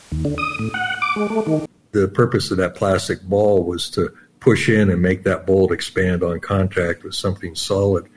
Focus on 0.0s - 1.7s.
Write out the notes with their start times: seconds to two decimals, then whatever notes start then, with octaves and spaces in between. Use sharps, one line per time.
0.12 D#2
0.25 D3
0.38 D#6
0.59 A2
0.74 F#5
1.02 D6
1.16 G#3
1.30 A3
1.47 D#3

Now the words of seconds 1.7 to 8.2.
the purpose of that plastic ball was to push in and make that bolt expand on contact with something solid.